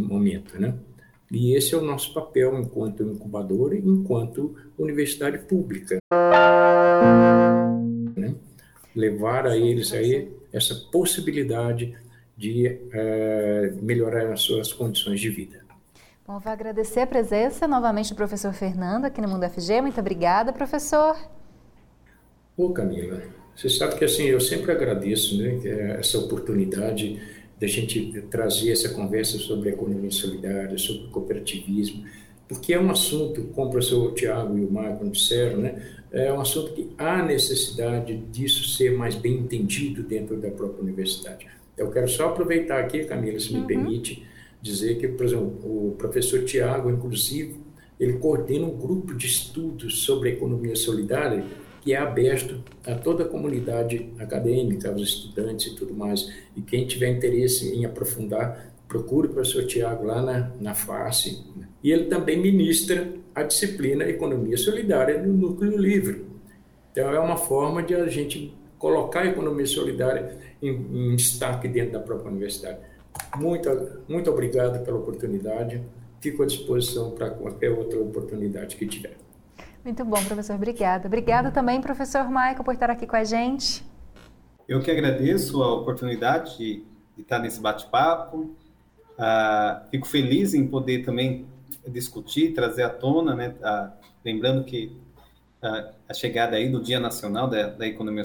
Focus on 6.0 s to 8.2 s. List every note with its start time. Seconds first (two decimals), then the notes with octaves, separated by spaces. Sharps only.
6.12 F3
6.32 D#5 A5 F6
7.01 A#2 A#3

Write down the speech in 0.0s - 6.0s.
momento. Né? E esse é o nosso papel enquanto incubadora e enquanto universidade pública,